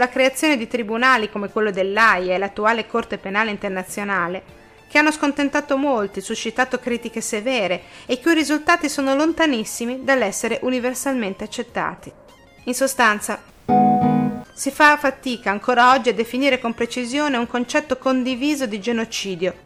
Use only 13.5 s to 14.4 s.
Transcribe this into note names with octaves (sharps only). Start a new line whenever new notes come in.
D#3 G#3 B3 F#5
D#3 G#3 B3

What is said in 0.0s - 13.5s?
la creazione di tribunali come quello dell'AIA e l'attuale Corte Penale Internazionale, che hanno scontentato molti, suscitato critiche severe e i cui risultati sono lontanissimi dall'essere universalmente accettati. In sostanza,